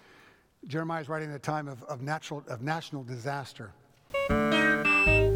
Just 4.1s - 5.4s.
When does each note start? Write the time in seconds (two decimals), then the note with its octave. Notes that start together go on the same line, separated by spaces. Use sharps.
4.14 C#5
4.29 D3 E3 A3
4.52 D#4
4.85 G3 D4 E7
5.06 G#1 D#4